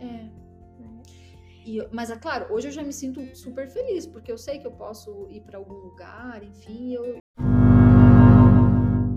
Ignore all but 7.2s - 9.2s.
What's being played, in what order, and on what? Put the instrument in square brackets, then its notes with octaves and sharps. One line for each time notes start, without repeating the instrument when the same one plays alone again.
[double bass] G1 A#2